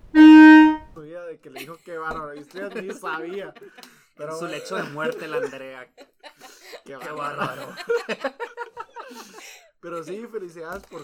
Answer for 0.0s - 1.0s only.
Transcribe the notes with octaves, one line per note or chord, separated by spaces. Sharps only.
D#4